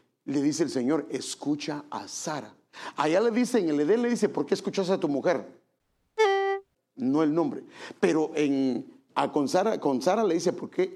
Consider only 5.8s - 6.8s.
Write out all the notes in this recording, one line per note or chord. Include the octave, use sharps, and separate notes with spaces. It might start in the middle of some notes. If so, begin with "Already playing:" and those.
A4
G4